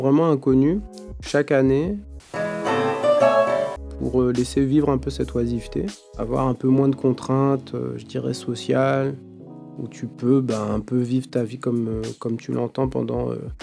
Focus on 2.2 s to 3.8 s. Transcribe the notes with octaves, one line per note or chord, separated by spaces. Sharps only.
E3 G#3
A2 C#3 B3 C4 G4 A4
D4 D5
A3 C#5 E5 G#5
D3 G3